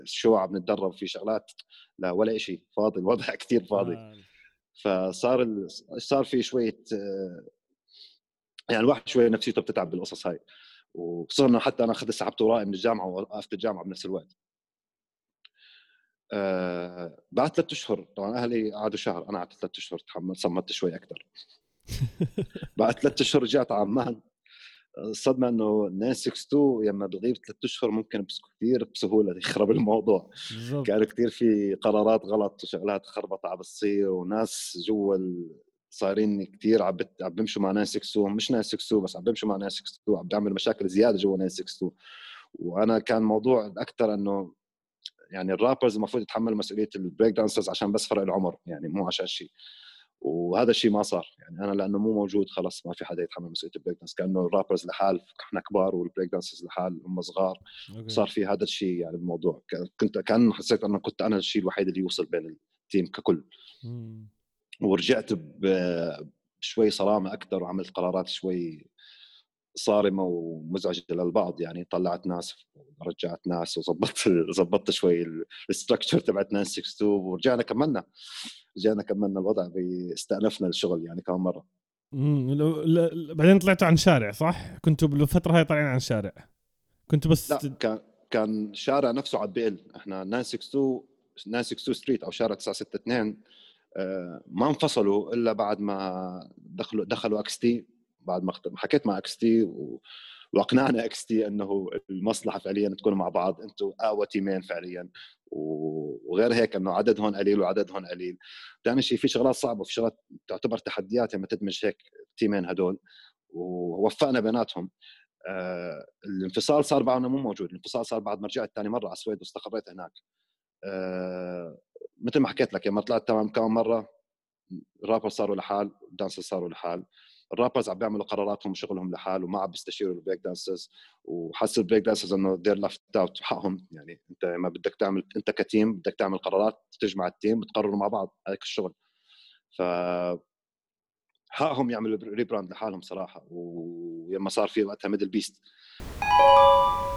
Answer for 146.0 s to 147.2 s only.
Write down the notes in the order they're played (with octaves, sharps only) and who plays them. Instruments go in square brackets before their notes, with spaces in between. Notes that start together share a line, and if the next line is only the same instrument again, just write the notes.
[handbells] G#5
B5
C#5
B5
D6